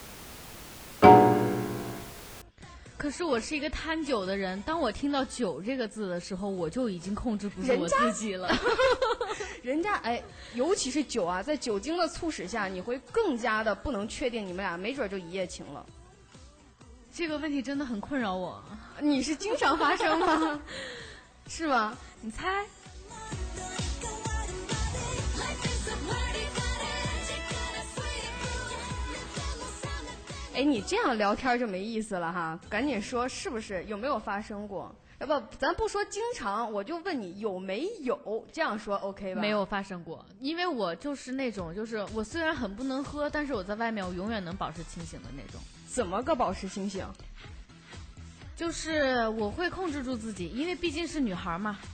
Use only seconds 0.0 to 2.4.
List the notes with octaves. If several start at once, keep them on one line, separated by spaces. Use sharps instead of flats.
B1 G2 A#2 G#4 F#5 A#5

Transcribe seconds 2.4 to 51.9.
可是我是一个贪酒的人，当我听到“酒”这个字的时候，我就已经控制不住我自己了。人家哎，尤其是酒啊，在酒精的促使下，你会更加的不能确定你们俩没准就一夜情了。这个问题真的很困扰我。你是经常发生吗？是吗？你猜？哎，你这样聊天就没意思了哈，赶紧说是不是？有没有发生过？要不咱不说经常，我就问你有没有？这样说 OK 吧？没有发生过，因为我就是那种，就是我虽然很不能喝，但是我在外面我永远能保持清醒的那种。怎么个保持清醒？就是我会控制住自己，因为毕竟是女孩嘛。